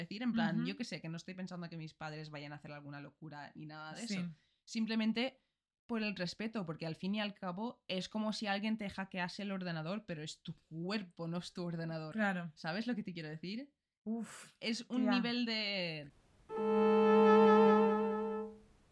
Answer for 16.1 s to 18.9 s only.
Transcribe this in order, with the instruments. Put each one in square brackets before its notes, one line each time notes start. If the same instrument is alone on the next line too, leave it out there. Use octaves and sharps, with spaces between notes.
[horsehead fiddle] G#3 A4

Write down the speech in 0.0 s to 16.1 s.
decir? En plan, yo que sé, que no estoy pensando que mis padres vayan a hacer alguna locura ni nada de Sí. eso. Simplemente por el respeto, porque al fin y al cabo es como si alguien te hackease el ordenador, pero es tu cuerpo, no es tu ordenador. Claro. ¿Sabes lo que te quiero decir? Uf. Es un Ya. nivel de,